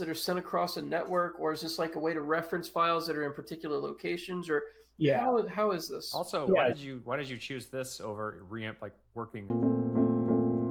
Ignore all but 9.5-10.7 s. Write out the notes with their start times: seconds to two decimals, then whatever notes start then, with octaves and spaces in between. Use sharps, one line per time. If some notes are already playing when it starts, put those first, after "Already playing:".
Already playing: A#2 A3 C4
9.62 A#2 A3 C4
9.95 A#2 A3 C4
10.28 A#2 A3 C4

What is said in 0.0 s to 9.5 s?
that are sent across a network, or is this like a way to reference files that are in particular locations, or Yeah. how, how is this? Also, why did you why did you choose this over reamp like working